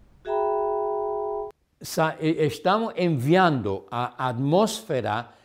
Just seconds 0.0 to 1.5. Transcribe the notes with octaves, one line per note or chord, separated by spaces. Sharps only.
F#4 G#4 E5 G5 A#5 B5